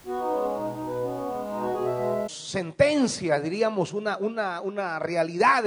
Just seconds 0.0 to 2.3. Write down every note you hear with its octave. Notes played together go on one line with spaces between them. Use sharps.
B3 F#4
D#4
G#3 C#4
C#4
B2 D#4
D#4
B2
B4
B3 C#4
G#3
B2 D#4
F#4
B2 G#4
E5
G#3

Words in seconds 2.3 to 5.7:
sentencia, diríamos, una, una, una realidad